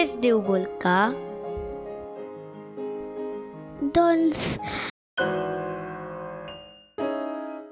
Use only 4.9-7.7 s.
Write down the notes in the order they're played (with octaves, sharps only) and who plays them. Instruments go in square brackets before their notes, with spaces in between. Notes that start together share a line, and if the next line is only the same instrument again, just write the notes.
[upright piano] G#1 E3 F#4 C5 F#6 G7
F7
C#4 D#4 E4 G#4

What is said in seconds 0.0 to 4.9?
es diu volcà? Doncs